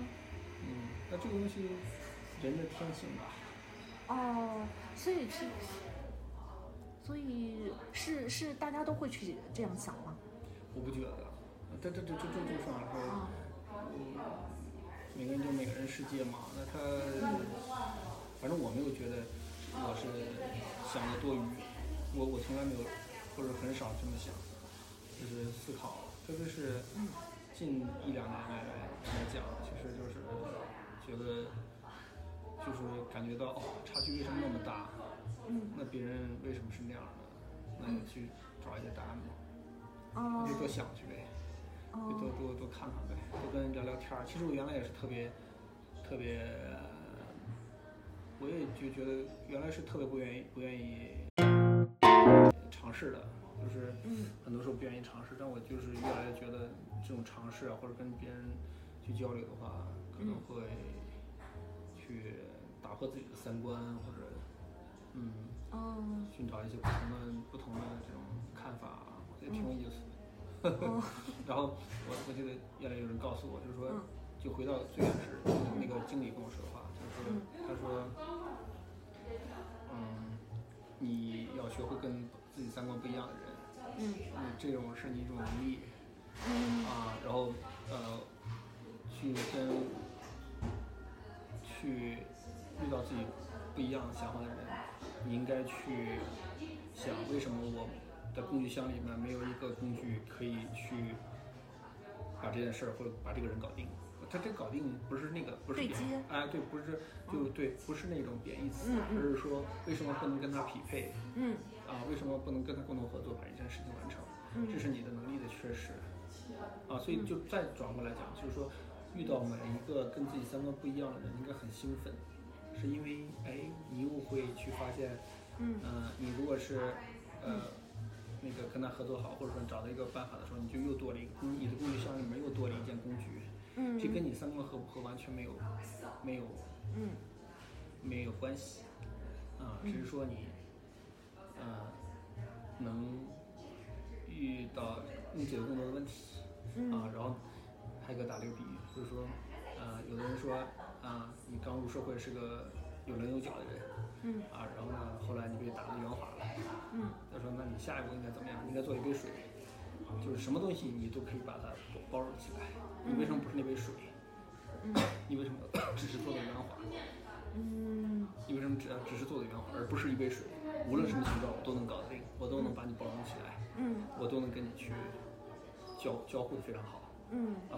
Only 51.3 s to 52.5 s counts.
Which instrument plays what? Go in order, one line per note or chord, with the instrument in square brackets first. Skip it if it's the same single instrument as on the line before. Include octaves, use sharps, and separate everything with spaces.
[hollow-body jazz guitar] A#2 F3
[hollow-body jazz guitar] A3 F4 F#4 [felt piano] A#5 C6
[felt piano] B2 D#4 C5